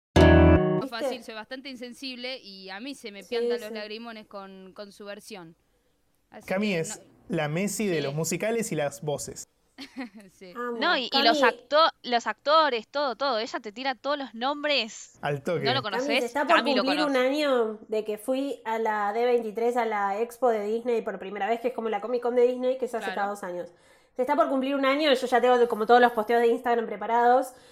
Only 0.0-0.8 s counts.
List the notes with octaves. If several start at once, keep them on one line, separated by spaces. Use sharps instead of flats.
E2 D#3 F#3 D4 E4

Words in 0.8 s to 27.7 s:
¿viste? fácil, soy bastante insensible y a mí se me Sí, piantan los sí. lagrimones con, con su versión. Así Cami que es no- la Messi de Sí. los musicales y las voces. sí. Amo. No, y, los, acto los actores, todo, todo. Ella te tira todos los nombres. Al toque. No lo conoces. se está por Cami cumplir un año de que fui a la D23, a la expo de Disney por primera vez, que es como la Comic Con de Disney, que es hace Claro. cada dos años. Se está por cumplir un año, yo ya tengo como todos los posteos de Instagram preparados,